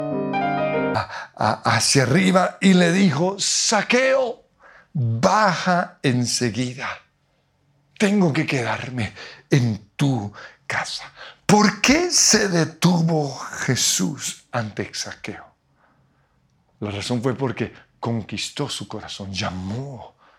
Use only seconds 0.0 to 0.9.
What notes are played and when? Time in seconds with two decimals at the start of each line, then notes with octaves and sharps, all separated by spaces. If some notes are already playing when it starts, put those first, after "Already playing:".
Already playing: D3 D#5
0.10 G3 C4
0.33 G5
0.41 D3 F5
0.57 D#5
0.73 G3 C4 A#4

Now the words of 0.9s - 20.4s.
hacia arriba y le dijo, saqueo, baja enseguida. Tengo que quedarme en tu casa. ¿Por qué se detuvo Jesús ante Saqueo? La razón fue porque conquistó su corazón, llamó